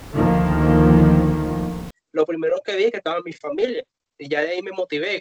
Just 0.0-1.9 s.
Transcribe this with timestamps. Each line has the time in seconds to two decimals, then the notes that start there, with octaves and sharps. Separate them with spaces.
0.13 D2 D#3 F3 A#3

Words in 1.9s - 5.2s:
lo primero que vi es que estaba mi familia. Y ya de ahí me motivé.